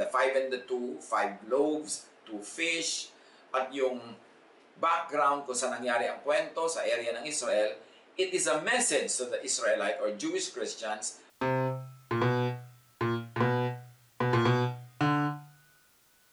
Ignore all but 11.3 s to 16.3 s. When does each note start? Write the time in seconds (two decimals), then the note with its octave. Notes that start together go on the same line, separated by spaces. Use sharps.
11.41 C3
12.11 A#2
12.22 B2
13.01 A#2
13.36 A#2
13.40 B2
14.20 B2
14.33 A#2
14.45 B2
15.01 D3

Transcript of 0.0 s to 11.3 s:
5 and the 2, 5 loaves, 2 fish, at yung background kung saan nangyari ang kwento sa area ng Israel, it is a message to the Israelite or Jewish Christians